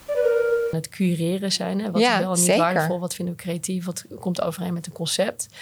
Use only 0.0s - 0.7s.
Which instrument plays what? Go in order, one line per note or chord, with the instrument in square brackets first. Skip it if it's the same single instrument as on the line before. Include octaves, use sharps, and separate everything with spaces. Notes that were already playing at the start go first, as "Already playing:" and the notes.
[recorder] D5
B4
A#4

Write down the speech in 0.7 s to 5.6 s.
het cureren zijn. Hè? Wat Ja, is wel niet zeker. waardevol? Wat vinden we creatief? Wat komt overeen met een concept?